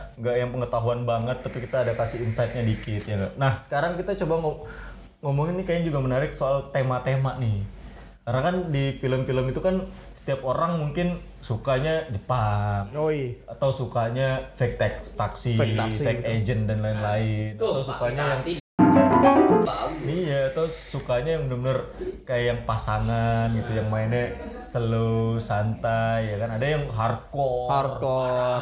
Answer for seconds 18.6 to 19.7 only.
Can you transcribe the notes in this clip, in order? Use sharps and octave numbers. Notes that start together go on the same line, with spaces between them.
G2 C3 D#3 F3
G2 C4 C#5 E5
A1 E2 F4 B5
C#4 G5 G#5 C#6
C#4 D#4 E4 F#4 G4
F3 A3 G#4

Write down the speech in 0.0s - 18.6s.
nggak yang pengetahuan banget tapi kita ada kasih insightnya dikit ya nah sekarang kita coba ngo- ngomongin nih kayaknya juga menarik soal tema-tema nih karena kan di film-film itu kan setiap orang mungkin sukanya Jepang Yoi. atau sukanya fake tax, taksi, Fake taksi, fake agent dan lain-lain atau Tuh, sukanya yang